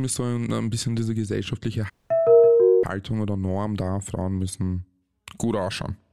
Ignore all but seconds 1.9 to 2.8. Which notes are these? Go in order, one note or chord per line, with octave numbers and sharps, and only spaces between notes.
E5
A#4
A#4
F#4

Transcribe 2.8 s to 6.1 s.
Haltung oder Norm da, Frauen müssen gut ausschauen.